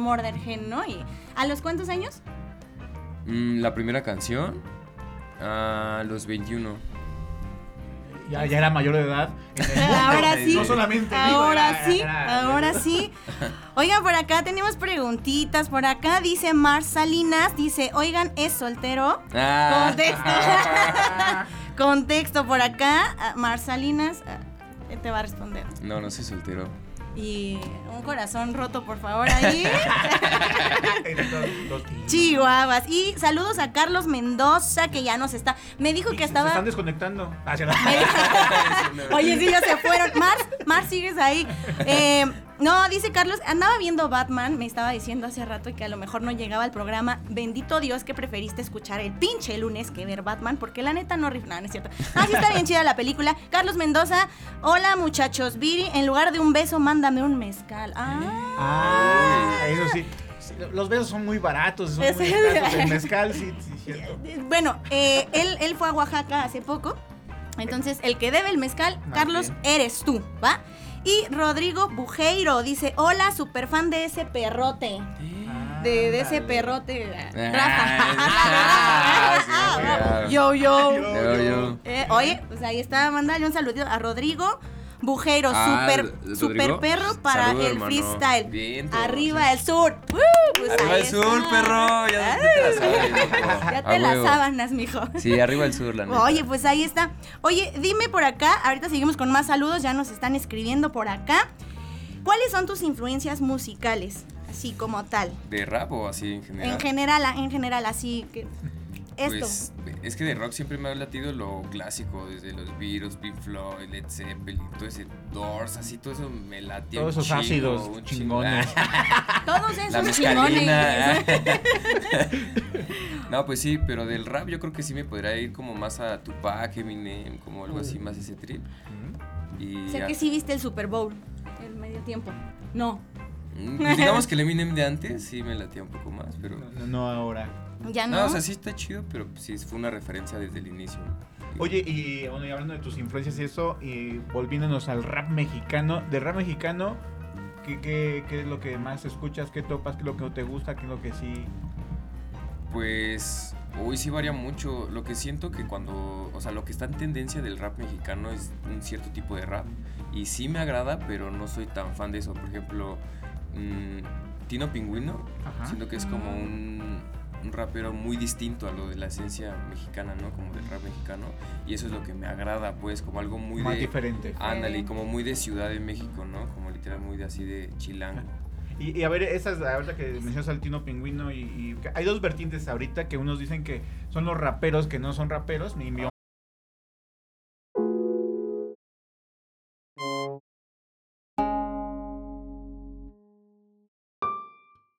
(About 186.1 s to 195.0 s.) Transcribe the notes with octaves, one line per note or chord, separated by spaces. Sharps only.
A3 F4 F#4 G#4 B4
C#3 C6
F#1 G#3 C#4 G#5
D6